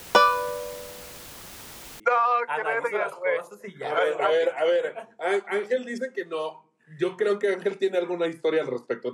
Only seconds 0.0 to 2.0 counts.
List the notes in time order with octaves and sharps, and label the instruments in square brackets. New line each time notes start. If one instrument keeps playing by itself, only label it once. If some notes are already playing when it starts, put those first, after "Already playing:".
[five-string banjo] B4 D5